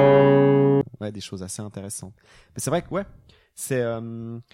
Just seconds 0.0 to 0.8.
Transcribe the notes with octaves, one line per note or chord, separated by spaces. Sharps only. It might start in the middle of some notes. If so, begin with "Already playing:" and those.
Already playing: C#3 G3 B3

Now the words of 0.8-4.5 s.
ouais des choses assez intéressantes mais c'est vrai que ouais c'est euh,